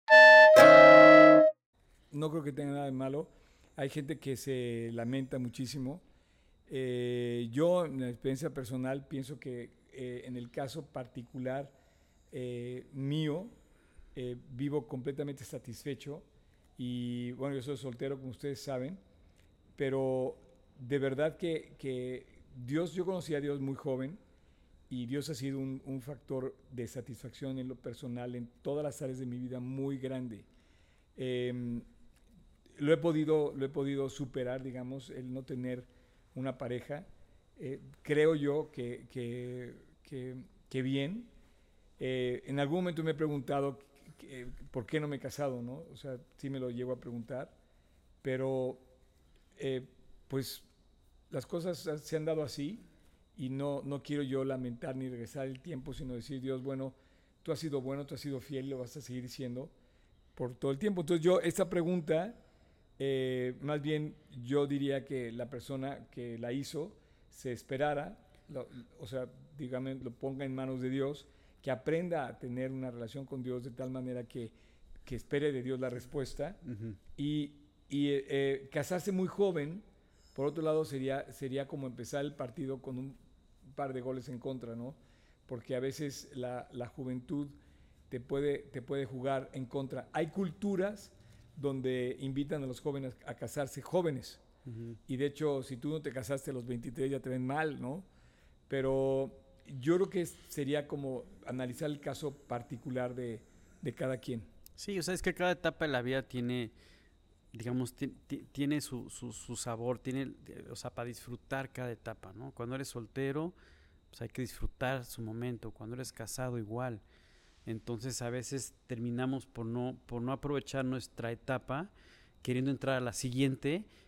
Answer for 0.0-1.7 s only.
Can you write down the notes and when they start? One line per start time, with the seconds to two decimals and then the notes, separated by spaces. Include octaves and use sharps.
0.10 D#5 A5
0.56 D#3 C#4 C5 E5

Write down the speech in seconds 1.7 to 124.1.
no creo que tenga nada de malo. Hay gente que se lamenta muchísimo. Eh, yo, en la experiencia personal, pienso que eh, en el caso particular eh, mío, vivo completamente satisfecho. Y bueno, yo soy soltero, como ustedes saben, pero de verdad que, que Dios, yo conocí a Dios muy joven y Dios ha sido un, un factor de satisfacción en lo personal, en todas las áreas de mi vida muy grande. Eh, lo, he podido, lo he podido superar, digamos, el no tener una pareja. Eh, creo yo que, que, que- que bien. Eh, en algún momento me he preguntado que- por qué no me he casado, ¿no? O sea, sí me lo llego a preguntar, pero eh, pues las cosas se han dado así y no, no quiero yo lamentar ni regresar el tiempo, sino decir, Dios, bueno, tú has sido bueno, tú has sido fiel, lo vas a seguir siendo por todo el tiempo. Entonces yo, esta pregunta, eh, más bien yo diría que la persona que la hizo se esperara, lo- o sea, dígame, lo ponga en manos de Dios, que aprenda a tener una relación con Dios de tal manera que, que espere de Dios la respuesta y, y, eh, eh, casarse muy joven, por otro lado, sería, sería como empezar el partido con un par de goles en contra, ¿no? Porque a veces la, la juventud te puede, te puede jugar en contra. Hay culturas donde invitan a los jóvenes a casarse jóvenes. Y de hecho, si tú no te casaste a los 23 ya te ven mal, ¿no? Pero yo creo que sería como analizar el caso particular de, de cada quien. Sí, o sea, es que cada etapa de la vida tiene, digamos, ti- ti- tiene su, su, su sabor, tiene, o sea, para disfrutar cada etapa, ¿no? Cuando eres soltero, pues hay que disfrutar su momento, cuando eres casado igual. Entonces a veces terminamos por no, por no aprovechar nuestra etapa, queriendo entrar a la siguiente